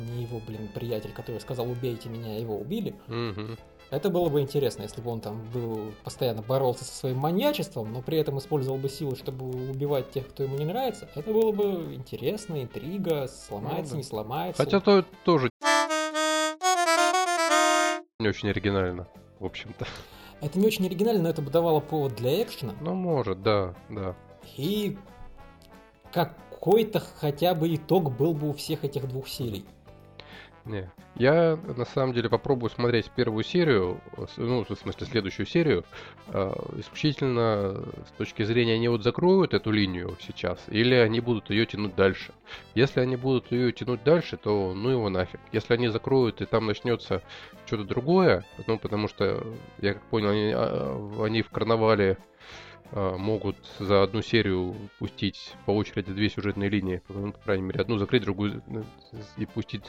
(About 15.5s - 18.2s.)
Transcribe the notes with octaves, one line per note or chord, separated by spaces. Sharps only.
D4 E4
D#4
D#4
F#4
F4
E4
D#4 F4
F#4
F4
E4
D#4 F4